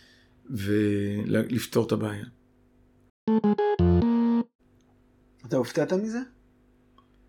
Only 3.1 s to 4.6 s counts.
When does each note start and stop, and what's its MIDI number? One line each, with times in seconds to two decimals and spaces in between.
3.28 3.38 57
3.44 3.53 56
3.58 3.74 68
3.79 4.00 41
4.02 4.41 58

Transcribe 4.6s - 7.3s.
אתה הופתעת מזה?